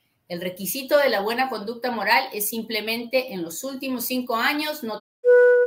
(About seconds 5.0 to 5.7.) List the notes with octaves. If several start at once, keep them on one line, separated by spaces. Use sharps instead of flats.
B4